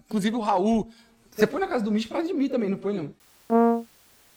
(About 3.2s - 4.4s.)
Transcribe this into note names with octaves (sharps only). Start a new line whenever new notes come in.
A#3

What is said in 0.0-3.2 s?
Inclusive o Raul. Você foi na casa do Místico por causa de mim também, não foi, não?